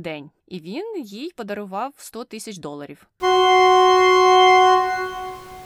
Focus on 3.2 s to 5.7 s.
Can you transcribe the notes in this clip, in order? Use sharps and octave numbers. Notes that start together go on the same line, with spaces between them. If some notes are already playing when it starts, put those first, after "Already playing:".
F#4 C6